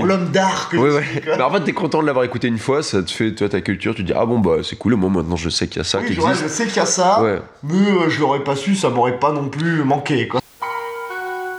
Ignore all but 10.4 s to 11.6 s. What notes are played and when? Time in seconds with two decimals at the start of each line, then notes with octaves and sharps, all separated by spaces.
10.62 A#4 G5 B5 C#7
11.10 F#4 F#6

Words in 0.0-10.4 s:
pour l'homme d'art que Ouais. Bah, en fait, t'es content de l'avoir écouté une fois, ça te fait toi ta culture, tu te dis ah bon bah c'est cool, moi maintenant je sais qu'il y a ça Oui, qui existe. je sais qu'il y a ça, Ouais, mais euh, je l'aurais pas su, ça m'aurait pas non plus manqué, quoi.